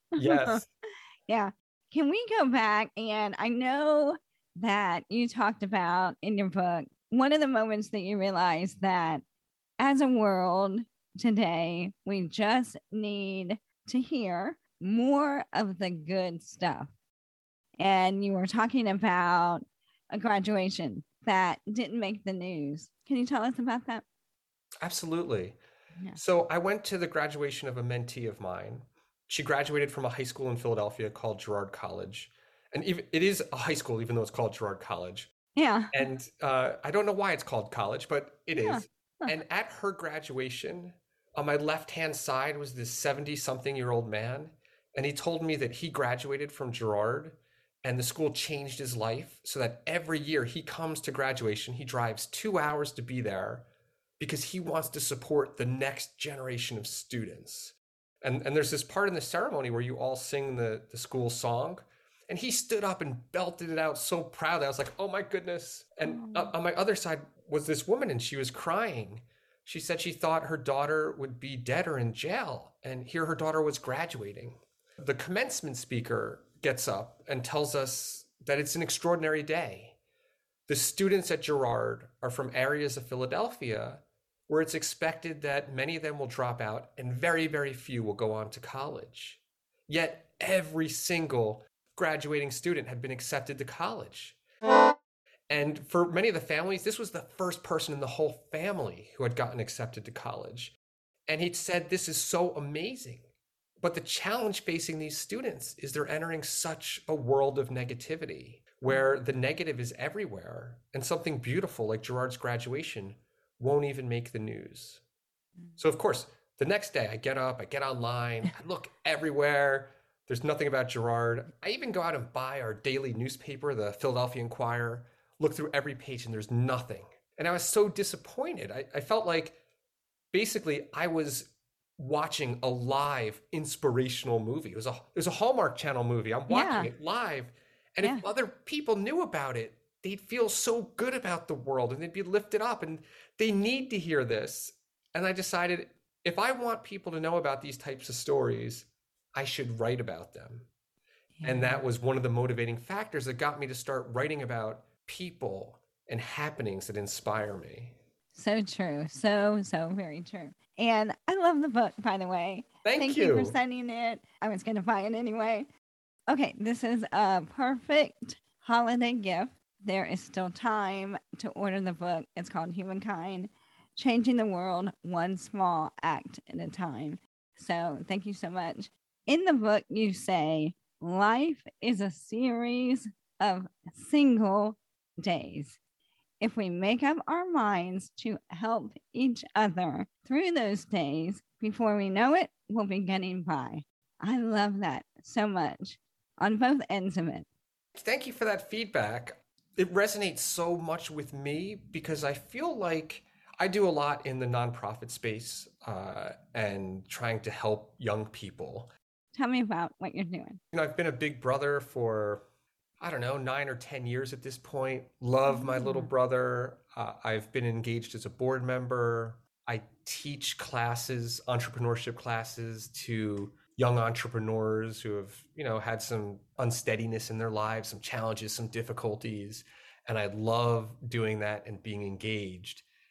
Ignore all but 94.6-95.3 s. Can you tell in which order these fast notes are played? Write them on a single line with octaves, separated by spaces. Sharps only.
A3 C4 B4 D4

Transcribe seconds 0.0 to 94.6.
Yes. Yeah. Can we go back? And I know that you talked about in your book one of the moments that you realized that as a world today, we just need to hear more of the good stuff. And you were talking about a graduation that didn't make the news. Can you tell us about that? Absolutely. Yeah. So I went to the graduation of a mentee of mine. She graduated from a high school in Philadelphia called Girard College. And even, it is a high school, even though it's called Girard College. Yeah. And uh, I don't know why it's called college, but it is. Yeah. And at her graduation, on my left hand side was this 70 something year old man. And he told me that he graduated from Girard and the school changed his life so that every year he comes to graduation, he drives two hours to be there because he wants to support the next generation of students. And, and there's this part in the ceremony where you all sing the, the school song. And he stood up and belted it out so proud. I was like, oh my goodness. And on my other side was this woman, and she was crying. She said she thought her daughter would be dead or in jail. And here her daughter was graduating. The commencement speaker gets up and tells us that it's an extraordinary day. The students at Girard are from areas of Philadelphia where it's expected that many of them will drop out and very, very few will go on to college. Yet every single graduating student had been accepted to college.